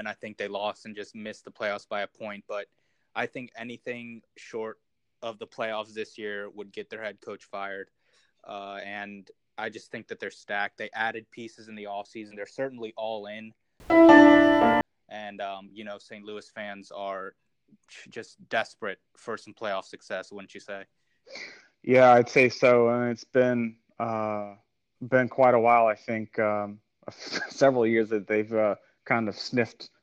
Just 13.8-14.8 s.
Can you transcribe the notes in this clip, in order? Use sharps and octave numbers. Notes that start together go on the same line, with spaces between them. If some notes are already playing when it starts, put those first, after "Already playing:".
E4
D4
A#3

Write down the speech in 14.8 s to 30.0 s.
And, um, you know, St. Louis fans are just desperate for some playoff success, wouldn't you say? Yeah, I'd say so. And it's been uh, been quite a while, I think, um, several years that they've uh, kind of sniffed